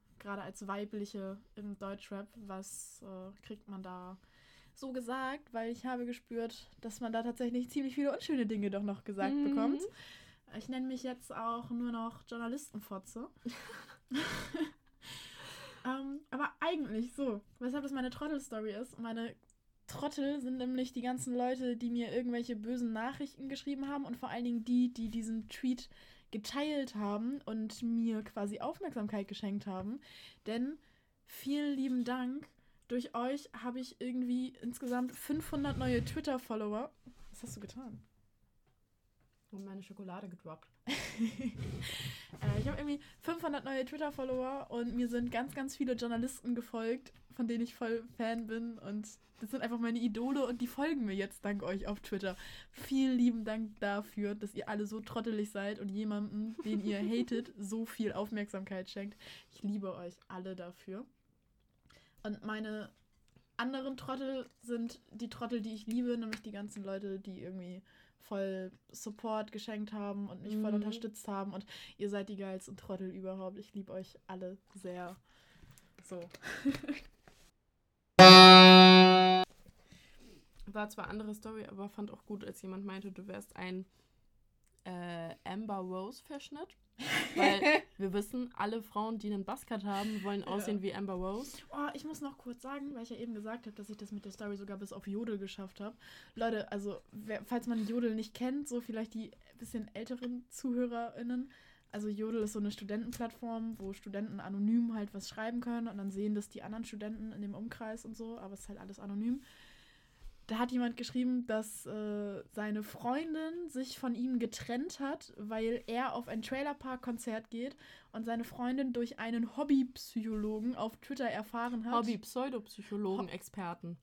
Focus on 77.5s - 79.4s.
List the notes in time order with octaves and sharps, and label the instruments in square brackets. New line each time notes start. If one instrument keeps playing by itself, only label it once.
[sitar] F#3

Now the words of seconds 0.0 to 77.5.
gerade als weibliche im Deutschrap, was äh, kriegt man da so gesagt? Weil ich habe gespürt, dass man da tatsächlich ziemlich viele unschöne Dinge doch noch gesagt Mhm. bekommt. Ich nenne mich jetzt auch nur noch Journalistenfotze. ähm, aber eigentlich so, weshalb das meine Trottel-Story ist. Meine Trottel sind nämlich die ganzen Leute, die mir irgendwelche bösen Nachrichten geschrieben haben und vor allen Dingen die, die diesen Tweet geteilt haben und mir quasi Aufmerksamkeit geschenkt haben. Denn vielen lieben Dank. Durch euch habe ich irgendwie insgesamt 500 neue Twitter-Follower. Was hast du getan? Und meine Schokolade gedroppt. Äh, ich habe irgendwie 500 neue Twitter-Follower und mir sind ganz, ganz viele Journalisten gefolgt, von denen ich voll Fan bin. Und das sind einfach meine Idole und die folgen mir jetzt dank euch auf Twitter. Vielen lieben Dank dafür, dass ihr alle so trottelig seid und jemanden, den ihr hatet, so viel Aufmerksamkeit schenkt. Ich liebe euch alle dafür. Und meine anderen Trottel sind die Trottel, die ich liebe, nämlich die ganzen Leute, die irgendwie voll Support geschenkt haben und mich voll Mhm. unterstützt haben. Und ihr seid die geilsten Trottel überhaupt. Ich liebe euch alle sehr. So.